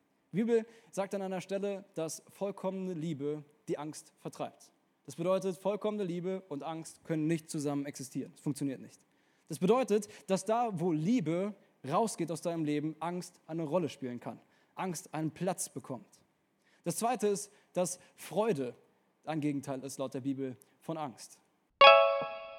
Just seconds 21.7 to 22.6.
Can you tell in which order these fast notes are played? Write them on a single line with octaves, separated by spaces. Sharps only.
C#5 G#5 E5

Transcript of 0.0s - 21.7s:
Die Bibel sagt an einer Stelle, dass vollkommene Liebe die Angst vertreibt. Das bedeutet, vollkommene Liebe und Angst können nicht zusammen existieren. Es funktioniert nicht. Das bedeutet, dass da, wo Liebe rausgeht aus deinem Leben, Angst eine Rolle spielen kann. Angst einen Platz bekommt. Das zweite ist, dass Freude ein Gegenteil ist laut der Bibel von Angst.